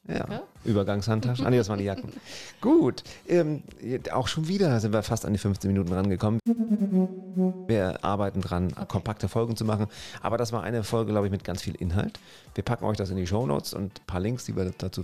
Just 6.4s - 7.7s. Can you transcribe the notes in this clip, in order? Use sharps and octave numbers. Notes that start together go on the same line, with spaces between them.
A#3
A3
G#3
G3
F#3
F#3